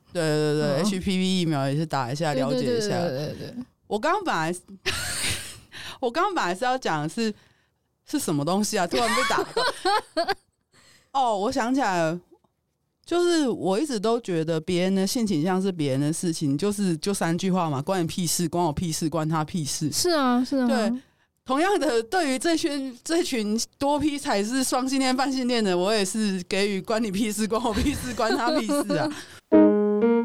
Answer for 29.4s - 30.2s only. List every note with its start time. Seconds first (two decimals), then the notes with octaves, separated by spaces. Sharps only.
29.52 G#3 D#4
30.02 A#3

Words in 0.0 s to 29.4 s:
对对对，HPV 疫苗也是打一下，了解一下。对对对，我刚刚本来，我刚刚本来是要讲的是。是什么东西啊？突然被打断。哦，我想起来了，就是我一直都觉得别人的性倾向是别人的事情，就是就三句话嘛，关你屁事，关我屁事，关他屁事。是啊，是啊。对，同样的，对于这群这群多批才是双性恋、半性恋的，我也是给予关你屁事，关我屁事，关他屁事啊。